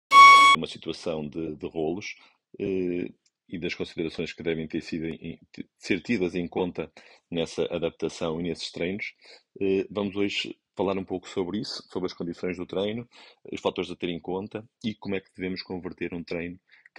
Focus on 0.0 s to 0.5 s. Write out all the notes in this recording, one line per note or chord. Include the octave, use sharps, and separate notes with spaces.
C#6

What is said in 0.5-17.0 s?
uma situação de, de rolos, eh, e das considerações que devem ter sido ser tidas em conta nessa adaptação e nesses treinos, eh, vamos hoje falar um pouco sobre isso, sobre as condições do treino, os fatores a ter em conta e como é que devemos converter um treino que